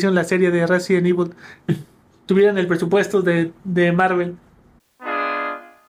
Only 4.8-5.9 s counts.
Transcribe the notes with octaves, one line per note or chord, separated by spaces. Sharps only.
G#3 B3 D4 F4 G#4